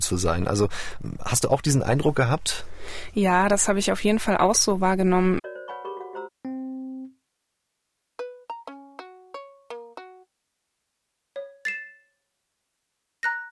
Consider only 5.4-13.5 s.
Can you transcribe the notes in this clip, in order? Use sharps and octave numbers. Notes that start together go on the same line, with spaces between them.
F#4 A#4 C#5 D5
C5
B4 C#5 F#5 G#5 B5 C#6
G4 G#4 A#4 B5 C#6
F#4 F#5
F#4 G4 C5 A#5 E6
C4
B4
A#5
C#4
F#4
C#5
A#3
F#4
C#5
A6 C7 E7
A#5 F#6 A#6